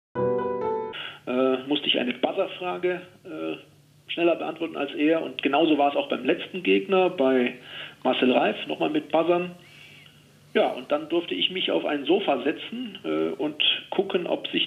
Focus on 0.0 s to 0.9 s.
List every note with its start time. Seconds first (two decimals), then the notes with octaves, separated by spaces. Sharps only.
0.15 B2 G3 B4
0.38 B4
0.61 A4